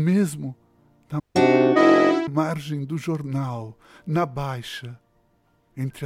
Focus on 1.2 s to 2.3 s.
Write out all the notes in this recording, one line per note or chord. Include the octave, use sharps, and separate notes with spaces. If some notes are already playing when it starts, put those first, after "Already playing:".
C3 D4 D#4 F#4
F#1 E4 D#5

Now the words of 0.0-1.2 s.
mesmo na